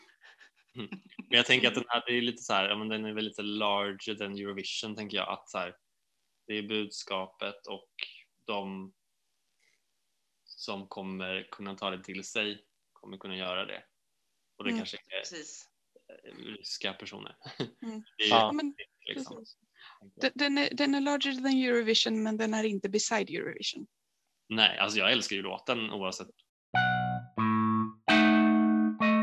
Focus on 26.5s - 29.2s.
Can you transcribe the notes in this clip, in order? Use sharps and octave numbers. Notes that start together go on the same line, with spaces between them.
B1 F#5
A2
A3 D#4 E5 F#5
A3 D#5